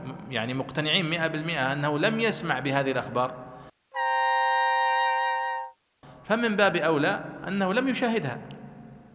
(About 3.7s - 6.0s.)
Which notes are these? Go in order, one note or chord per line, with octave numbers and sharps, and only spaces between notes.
C5 G5 A#5